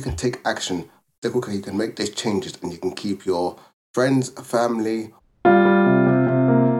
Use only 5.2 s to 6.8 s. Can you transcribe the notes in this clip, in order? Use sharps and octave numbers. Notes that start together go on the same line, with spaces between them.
G3 F4
G3
C3
C3
C3
A#3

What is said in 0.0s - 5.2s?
can take action, the quicker you can make these changes and you can keep your friends, family,